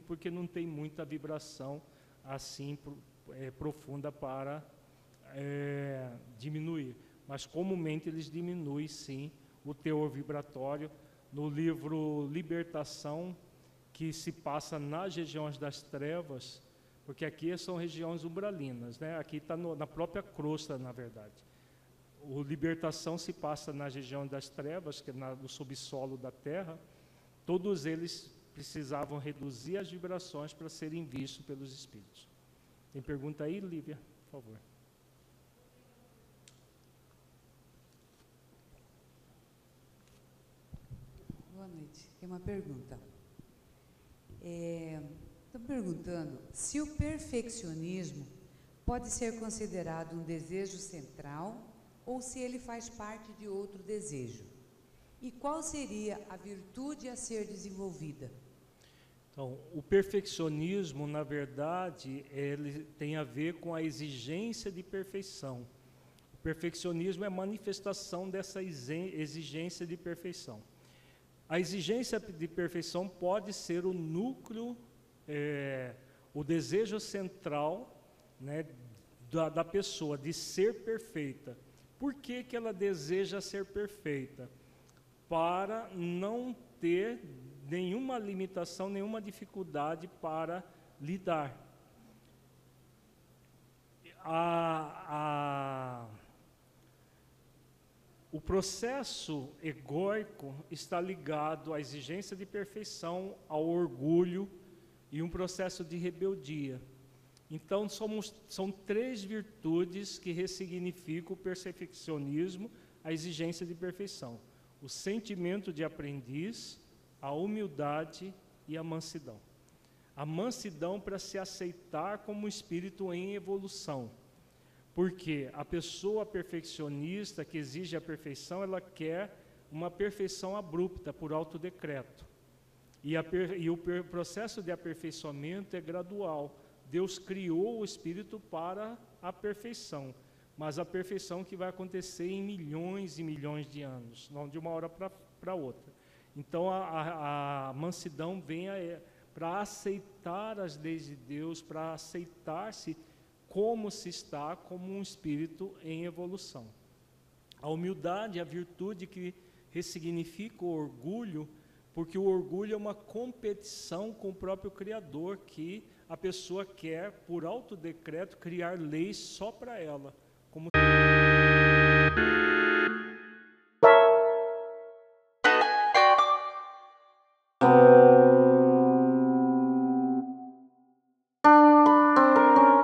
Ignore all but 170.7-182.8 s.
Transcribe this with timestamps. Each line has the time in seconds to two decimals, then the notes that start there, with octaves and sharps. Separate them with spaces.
170.74 D2 D#4 G4 A#4 D#5 G#5
172.17 A3 D#4 F4 F#4 G#4
173.83 A#4 C#5 E5 A5
175.44 B3 D#4 F#4 A4
175.61 G#5
175.94 F#4 D5 G5 C6
176.18 D6
177.61 C3 B3 C4 F#4
181.44 D4
181.86 B5
182.16 C4
182.36 A#4
182.56 C#4